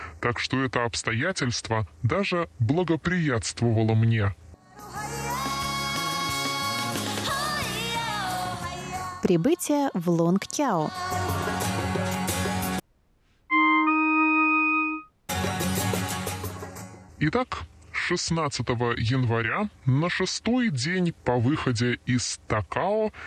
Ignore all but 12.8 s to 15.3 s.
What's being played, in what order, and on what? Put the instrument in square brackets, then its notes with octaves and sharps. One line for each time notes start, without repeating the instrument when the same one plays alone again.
[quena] D#4 [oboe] C6
[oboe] D#6